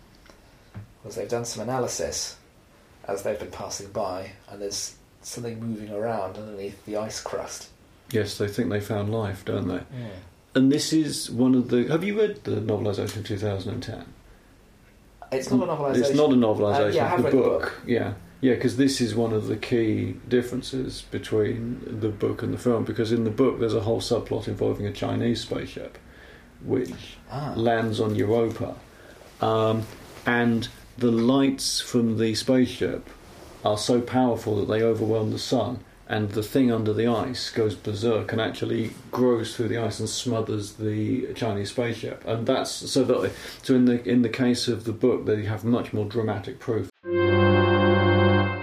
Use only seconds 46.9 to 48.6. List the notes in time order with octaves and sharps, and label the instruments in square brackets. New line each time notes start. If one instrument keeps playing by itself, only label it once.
[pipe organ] G2 F#3 C5 [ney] F4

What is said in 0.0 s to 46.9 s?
Because they've done some analysis as they've been passing by, and there's something moving around underneath the ice crust. yes, they think they found life, don't they? And this is one of the. Have you read the novelisation 2010? It's not a novelisation. It's not a novelisation. Uh, yeah, the read the book. book. Yeah, yeah, because this is one of the key differences between the book and the film. Because in the book, there's a whole subplot involving a Chinese spaceship, which Ah. lands on Europa, um, and the lights from the spaceship are so powerful that they overwhelm the sun. And the thing under the ice goes berserk and actually grows through the ice and smothers the Chinese spaceship. And that's so that so in the in the case of the book, they have much more dramatic proof